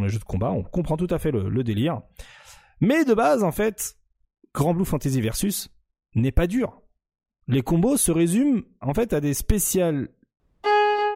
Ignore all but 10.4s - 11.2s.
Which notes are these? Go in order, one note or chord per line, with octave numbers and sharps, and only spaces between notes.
G#4